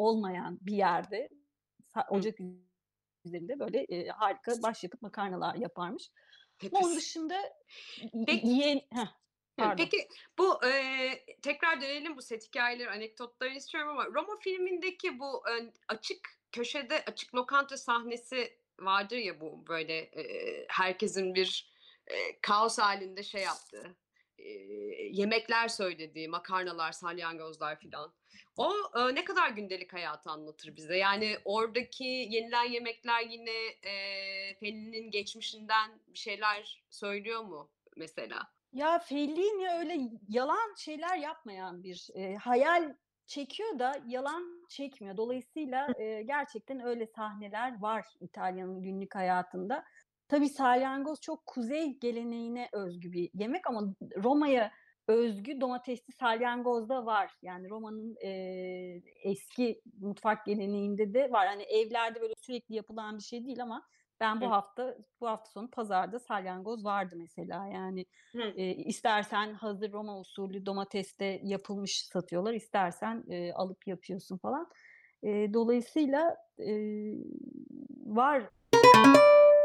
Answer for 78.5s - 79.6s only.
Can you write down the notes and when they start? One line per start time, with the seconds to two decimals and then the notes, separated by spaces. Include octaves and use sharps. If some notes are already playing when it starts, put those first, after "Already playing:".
78.73 A#4
78.83 B4
78.94 A3
79.04 C#4
79.14 D5